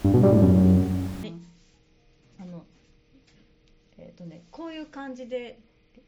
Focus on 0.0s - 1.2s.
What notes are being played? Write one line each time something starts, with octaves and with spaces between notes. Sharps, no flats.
G2
B2
G3
A2
F#2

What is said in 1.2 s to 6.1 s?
はいあの、えっ、とね、こういう感じで、